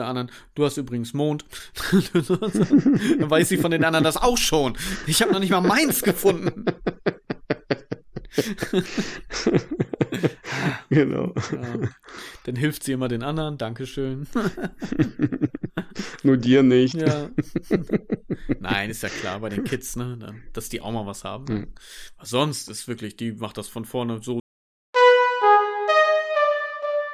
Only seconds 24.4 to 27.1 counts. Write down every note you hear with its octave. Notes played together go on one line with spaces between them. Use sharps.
B4
G#4
D#5
D5
D5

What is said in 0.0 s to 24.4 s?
der anderen, du hast übrigens Mond. dann weiß sie von den anderen das auch schon. Ich habe noch nicht mal meins gefunden. genau. Ja. Dann hilft sie immer den anderen. Dankeschön. Nur dir nicht. Ja. Nein, ist ja klar bei den Kids, ne, dass die auch mal was haben. Mhm. Was sonst ist wirklich, die macht das von vorne so